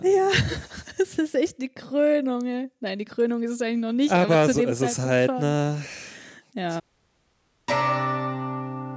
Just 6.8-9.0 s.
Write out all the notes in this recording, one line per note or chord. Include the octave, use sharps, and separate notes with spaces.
C3 D4 A#5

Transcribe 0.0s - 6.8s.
Ja, das ist echt die Krönung, ey. Nein, die Krönung ist es eigentlich noch nicht. Aber, Aber so ist es Zeitpunkt halt, ne? Ja.